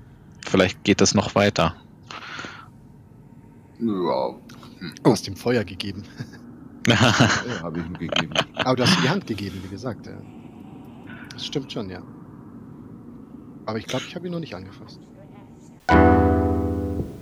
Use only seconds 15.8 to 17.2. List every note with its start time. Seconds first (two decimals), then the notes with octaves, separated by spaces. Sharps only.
15.89 E2 G2 E3 B4 F#5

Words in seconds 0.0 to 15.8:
Vielleicht geht das noch weiter. ja. Du hast ihm Feuer gegeben. Ja, habe ich ihm gegeben. Aber du hast ihm die Hand gegeben, wie gesagt. Ja. Das stimmt schon, ja. Aber ich glaube, ich habe ihn noch nicht angefasst.